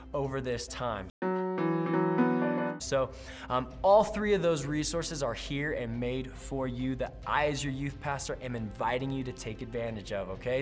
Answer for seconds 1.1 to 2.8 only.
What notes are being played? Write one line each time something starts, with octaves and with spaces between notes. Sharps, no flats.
F#3
E3
E3
F#3
B3
D4
D4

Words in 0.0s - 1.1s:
over this time.